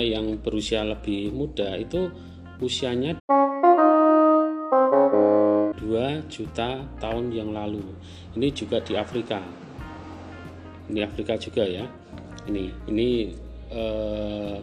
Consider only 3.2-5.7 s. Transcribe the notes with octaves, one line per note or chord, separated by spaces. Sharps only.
C#4
F4
D#4
C4
C#3
G#2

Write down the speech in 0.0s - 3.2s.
yang berusia lebih muda itu usianya